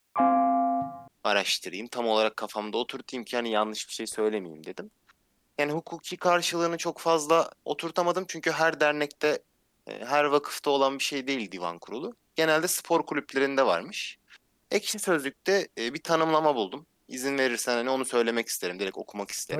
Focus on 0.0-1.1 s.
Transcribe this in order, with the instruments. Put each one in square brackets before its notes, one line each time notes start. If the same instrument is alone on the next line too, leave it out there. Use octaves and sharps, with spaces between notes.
[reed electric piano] C4 F5 G#5 C6 D6